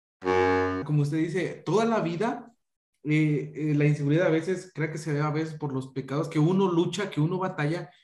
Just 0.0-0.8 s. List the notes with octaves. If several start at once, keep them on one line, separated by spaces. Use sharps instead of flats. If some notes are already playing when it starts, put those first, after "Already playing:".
F#2